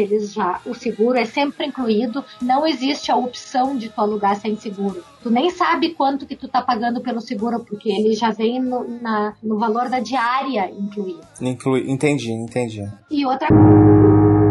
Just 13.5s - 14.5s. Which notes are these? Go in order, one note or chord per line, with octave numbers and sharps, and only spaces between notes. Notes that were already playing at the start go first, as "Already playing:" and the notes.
Already playing: A#1 G#2 D#3 G#4
G4
G#4